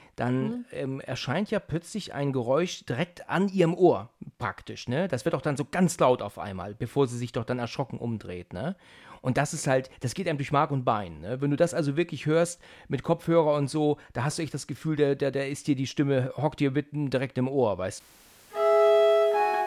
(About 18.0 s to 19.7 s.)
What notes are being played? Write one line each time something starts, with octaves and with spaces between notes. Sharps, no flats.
G#4 E5
F#4 G#5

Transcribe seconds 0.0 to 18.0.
dann ähm, erscheint ja plötzlich ein Geräusch direkt an ihrem Ohr, praktisch, ne? Das wird auch dann so ganz laut auf einmal, bevor sie sich doch dann erschrocken umdreht, ne? Und das ist halt, das geht einem durch Mark und Bein. Ne? Wenn du das also wirklich hörst mit Kopfhörer und so, da hast du echt das Gefühl, der, der, der ist dir die Stimme, hockt dir mitten direkt im Ohr, weißt